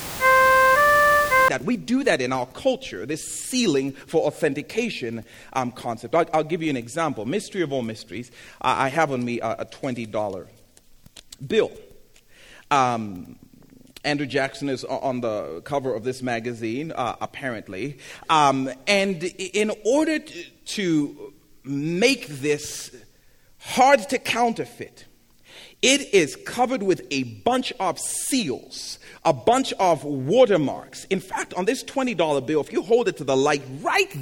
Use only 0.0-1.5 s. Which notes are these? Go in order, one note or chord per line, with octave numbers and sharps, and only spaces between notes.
C5
D5
C5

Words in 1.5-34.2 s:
that. We do that in our culture, this sealing for authentication um, concept. I'll, I'll, give you an example. Mystery of all mysteries. I have on me a, a $20 bill. Um, Andrew Jackson is on the cover of this magazine, uh, apparently. Um, and in order to make this hard to counterfeit, it is covered with a bunch of seals, a bunch of watermarks. In fact, on this $20 bill, if you hold it to the light right